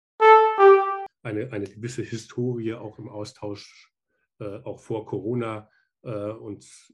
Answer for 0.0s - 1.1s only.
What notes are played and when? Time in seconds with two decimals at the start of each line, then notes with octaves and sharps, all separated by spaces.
0.21 A4
0.58 G4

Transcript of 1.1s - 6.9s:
eine, eine gewisse Historie auch im Austausch, äh, auch vor Corona äh, und